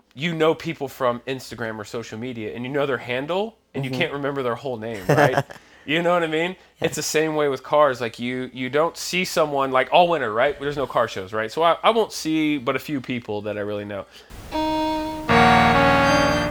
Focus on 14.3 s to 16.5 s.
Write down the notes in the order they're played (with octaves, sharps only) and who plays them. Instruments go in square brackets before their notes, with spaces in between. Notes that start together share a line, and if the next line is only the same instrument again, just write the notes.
[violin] D#4
[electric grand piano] A#1 D#2 A#4 [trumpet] A#3 [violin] C#5 F#5
[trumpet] C#4
[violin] D4 G6